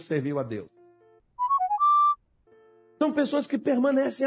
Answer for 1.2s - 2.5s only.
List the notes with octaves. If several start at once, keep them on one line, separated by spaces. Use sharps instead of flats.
B5
C#6
F#5
G#5
D6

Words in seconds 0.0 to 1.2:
serviu a Deus?